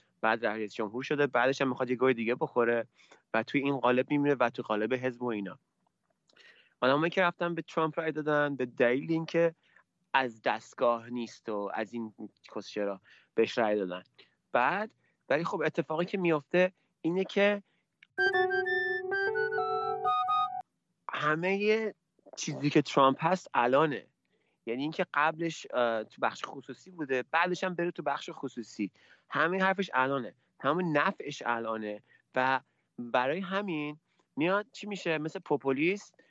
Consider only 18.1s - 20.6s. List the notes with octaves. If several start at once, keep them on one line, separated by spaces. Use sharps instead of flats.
F#4 G6
G4
F#4 A6
G6
A6
G4 G6
A4
F#6
F#6
F#5 E6
G5
F#5 D#6
G5 D#6